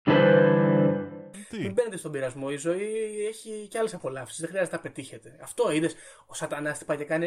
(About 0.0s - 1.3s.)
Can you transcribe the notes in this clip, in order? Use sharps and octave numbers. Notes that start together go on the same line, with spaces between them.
G2 D3 E3 D4 B4 C5